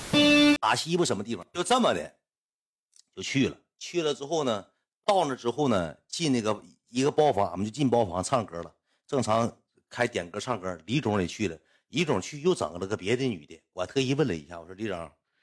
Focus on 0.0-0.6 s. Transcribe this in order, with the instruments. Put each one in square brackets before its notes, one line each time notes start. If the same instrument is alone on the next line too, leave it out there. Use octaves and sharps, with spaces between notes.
[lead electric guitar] D4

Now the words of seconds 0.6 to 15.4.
啊西部什么地方？就这么的，就去了。去了之后呢，到那之后呢，进那个一个包房，俺们就进包房唱歌了。正常开点歌唱歌，李总也去了。李总去又整了个别的女的，我特意问了一下，我说李总。